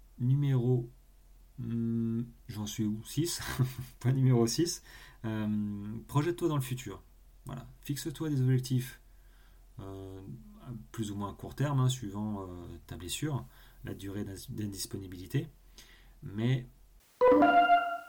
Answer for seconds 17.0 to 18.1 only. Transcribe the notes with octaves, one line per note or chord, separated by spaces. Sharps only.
B4
D4
F5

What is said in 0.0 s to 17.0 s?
numéro hmm, J'en suis où? 6. Point numéro 6. Euh, projette-toi dans le futur. Voilà. Fixe-toi des objectifs euh, plus ou moins à court terme, hein, suivant euh, ta blessure, la durée d'indisponibilité. Mais